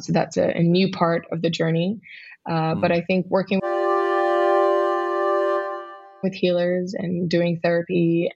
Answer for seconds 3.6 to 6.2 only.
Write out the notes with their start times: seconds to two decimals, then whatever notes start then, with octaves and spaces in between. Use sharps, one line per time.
3.62 F4 G4 D5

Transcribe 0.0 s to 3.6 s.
so that's a, a, new part of the journey. Uh, mm. But I think working